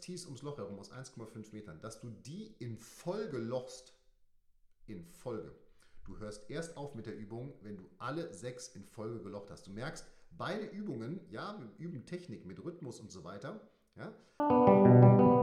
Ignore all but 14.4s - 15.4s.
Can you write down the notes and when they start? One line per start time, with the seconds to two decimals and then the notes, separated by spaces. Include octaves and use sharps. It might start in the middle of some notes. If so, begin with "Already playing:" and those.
Already playing: D4
14.50 B3
14.67 G3
14.85 B2
15.02 G3
15.19 B3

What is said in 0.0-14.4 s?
Tees ums Loch herum aus 1,5 Metern, dass du die in Folge lochst. In Folge. Du hörst erst auf mit der Übung, wenn du alle sechs in Folge gelocht hast. Du merkst, beide Übungen, ja, wir üben Technik mit Rhythmus und so weiter, ja?